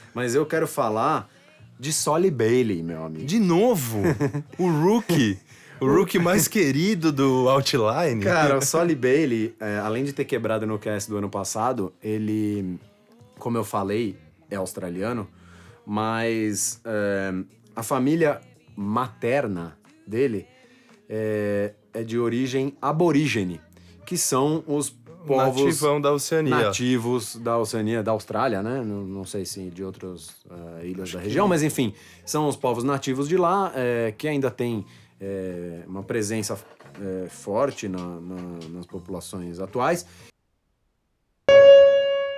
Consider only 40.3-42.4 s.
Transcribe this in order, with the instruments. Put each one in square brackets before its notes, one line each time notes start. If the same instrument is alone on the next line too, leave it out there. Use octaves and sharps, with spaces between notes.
[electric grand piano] C#5